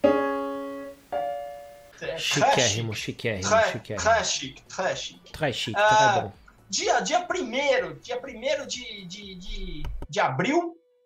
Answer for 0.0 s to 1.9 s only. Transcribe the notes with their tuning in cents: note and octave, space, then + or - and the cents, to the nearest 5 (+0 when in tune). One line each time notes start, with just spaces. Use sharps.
C#4 +0 G#4 +0
D5 -35 F5 +10